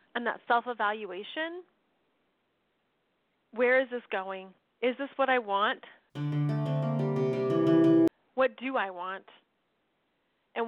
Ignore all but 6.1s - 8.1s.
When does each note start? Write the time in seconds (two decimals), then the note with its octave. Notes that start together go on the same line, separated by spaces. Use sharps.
6.15 D3 D4
6.32 D3
6.49 A3
6.66 D3 C4
6.82 A#3
6.99 G3
7.16 C3
7.33 G3
7.50 E3
7.67 E3
7.84 E3